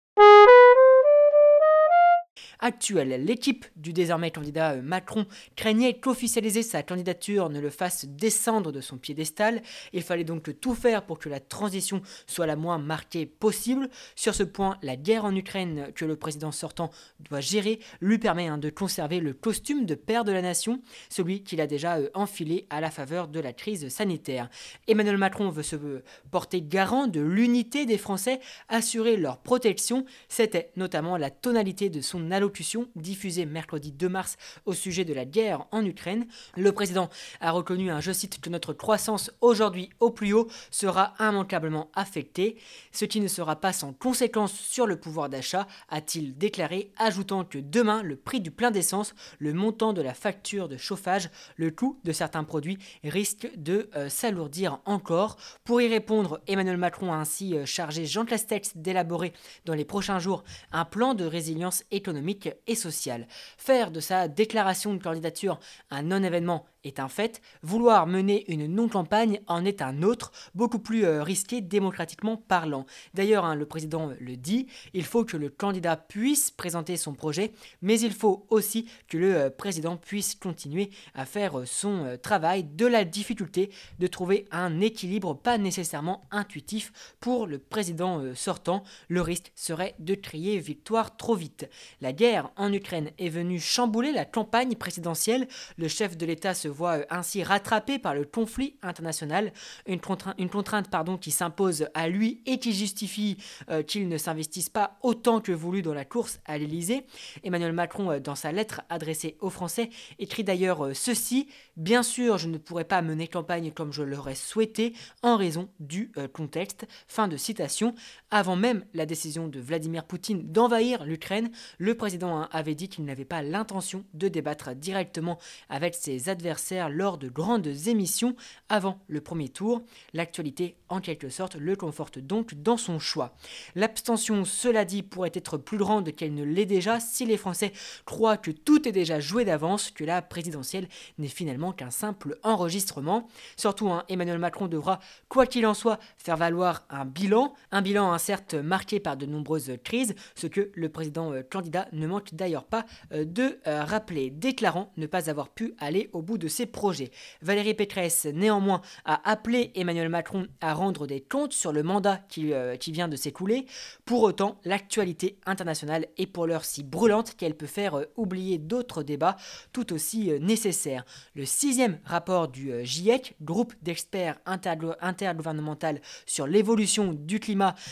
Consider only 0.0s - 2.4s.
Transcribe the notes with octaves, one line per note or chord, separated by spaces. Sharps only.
G#4
B4
C5
D5
D5
D#5
F5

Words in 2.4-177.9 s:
actuel. L'équipe du désormais candidat euh, Macron craignait qu'officialiser sa candidature ne le fasse descendre de son piédestal. Il fallait donc tout faire pour que la transition soit la moins marquée possible. Sur ce point, la guerre en Ukraine que le président sortant doit gérer lui permet hein, de conserver le costume de père de la nation, celui qu'il a déjà euh, enfilé à la faveur de la crise sanitaire. Emmanuel Macron veut se euh, porter garant de l'unité des Français, assurer leur protection. C'était notamment la tonalité de son allocution diffusée mercredi 2 mars au sujet de la guerre en Ukraine. Le président a reconnu, hein, je cite, que notre croissance aujourd'hui au plus haut sera immanquablement affectée, ce qui ne sera pas sans conséquence sur le pouvoir d'achat, a-t-il déclaré, ajoutant que demain le prix du plein d'essence, le montant de la facture de chauffage, le coût de certains produits risque de euh, s'alourdir encore. Pour y répondre, Emmanuel Macron a ainsi euh, chargé Jean Castex d'élaborer dans les prochains jours un plan de résilience économique et sociale. Faire de sa déclaration de candidature un non-événement est un fait, vouloir mener une non-campagne en est un autre, beaucoup plus euh, risqué démocratiquement parlant. D'ailleurs, hein, le président le dit, il faut que le candidat puisse présenter son projet, mais il faut aussi que le euh, président puisse continuer à faire euh, son travail de la difficulté de trouver un équilibre pas nécessairement intuitif pour le président sortant. Le risque serait de crier victoire trop vite. La guerre en Ukraine est venue chambouler la campagne présidentielle. Le chef de l'État se voit ainsi rattrapé par le conflit international, une, contrainte, pardon, qui s'impose à lui et qui justifie qu'il ne s'investisse pas autant que voulu dans la course à l'Elysée. Emmanuel Macron, dans sa lettre adressée aux Français, écrit d'ailleurs ceci Bien sûr, je ne pourrais pas mener campagne comme je l'aurais souhaité en raison du contexte. Fin de citation. Avant même la décision de Vladimir Poutine d'envahir l'Ukraine, le président avait dit qu'il n'avait pas l'intention de débattre directement avec ses adversaires lors de grandes émissions avant le premier tour. L'actualité, en quelque sorte, le conforte donc dans son choix. L'abstention, cela dit, pourrait être plus grande qu'elle ne l'est déjà si les Français croient que tout est déjà joué d'avance, que la présidentielle n'est finalement qu'un simple enregistrement. Surtout, hein, Emmanuel Macron devra, quoi qu'il en soit, faire valoir un bilan, un bilan hein, certes marqué par de nombreuses crises, ce que le président euh, candidat ne manque d'ailleurs pas euh, de euh, rappeler, déclarant ne pas avoir pu aller au bout de ses projets. Valérie Pécresse, néanmoins, a appelé Emmanuel Macron à rendre des comptes sur le mandat qui, qui vient de s'écouler. Pour autant, l'actualité internationale est pour l'heure si brûlante qu'elle peut faire oublier d'autres débats tout aussi nécessaires. Le sixième rapport du GIEC, groupe d'experts intergouvernemental sur l'évolution du climat,